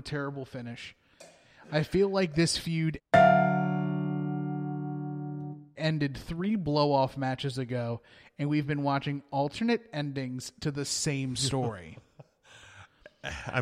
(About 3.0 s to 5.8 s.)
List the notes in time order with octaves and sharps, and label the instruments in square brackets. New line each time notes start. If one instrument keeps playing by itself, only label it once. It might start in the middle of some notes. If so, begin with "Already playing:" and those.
[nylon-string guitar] D3 F#3 [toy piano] E5 [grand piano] F5